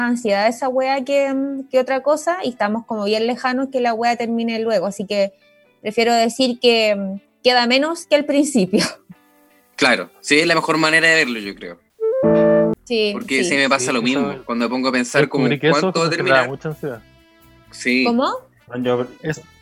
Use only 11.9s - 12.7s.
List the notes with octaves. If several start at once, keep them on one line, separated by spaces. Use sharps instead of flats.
A4
C5
E3 A3 D5